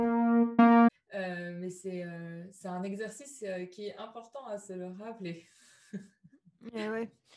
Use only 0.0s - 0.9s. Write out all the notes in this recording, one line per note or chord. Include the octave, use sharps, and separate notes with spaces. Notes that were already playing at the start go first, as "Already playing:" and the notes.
Already playing: A#3
A#3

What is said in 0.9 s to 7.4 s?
Euh, mais c'est un exercice qui est important à se le rappeler. Eh ouais.